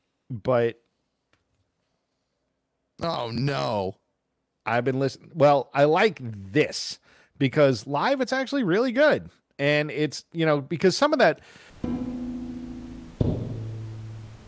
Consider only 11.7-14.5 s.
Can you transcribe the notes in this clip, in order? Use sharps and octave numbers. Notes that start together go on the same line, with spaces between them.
A1 B3 C4
A2